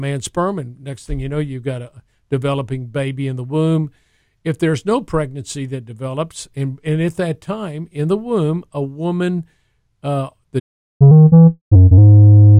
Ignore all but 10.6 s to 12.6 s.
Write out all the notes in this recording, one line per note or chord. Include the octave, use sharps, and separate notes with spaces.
C#3
D#3
E3
G#2
F#2
F#2
G#2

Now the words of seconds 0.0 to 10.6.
man's sperm, and next thing you know, you've got a developing baby in the womb if there's no pregnancy that develops, and, and at that time in the womb, a woman, uh, the